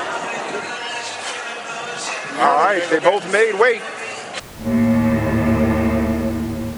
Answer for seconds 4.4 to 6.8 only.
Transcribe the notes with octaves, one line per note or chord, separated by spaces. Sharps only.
D#2 A2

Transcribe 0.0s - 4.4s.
All right, they both made weight.